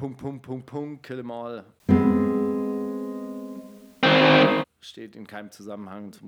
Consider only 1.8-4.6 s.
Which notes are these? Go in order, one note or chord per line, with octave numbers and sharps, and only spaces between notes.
G#3 B3 C4
D#3 C4